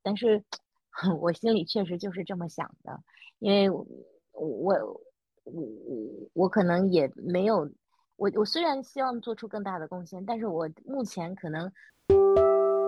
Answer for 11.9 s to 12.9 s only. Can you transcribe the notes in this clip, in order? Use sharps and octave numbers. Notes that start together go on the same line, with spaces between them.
G4
E5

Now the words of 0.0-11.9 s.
但是我心里确实就是这么想的，因为我我我我可能也没有。我我虽然希望做出更大的贡献，但是我目前可能